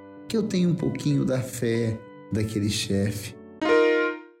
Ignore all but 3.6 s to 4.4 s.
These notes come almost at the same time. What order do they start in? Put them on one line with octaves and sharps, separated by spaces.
D#4 F4 A#4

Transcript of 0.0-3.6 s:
que eu tenha um pouquinho da fé daquele chefe,